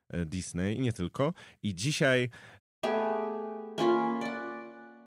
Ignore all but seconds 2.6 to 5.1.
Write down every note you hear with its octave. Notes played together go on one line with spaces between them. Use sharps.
A3 B3 G4 G#4
A#3 C#4 F4 B5
D5 F#5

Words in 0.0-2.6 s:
Disney i nie tylko. I dzisiaj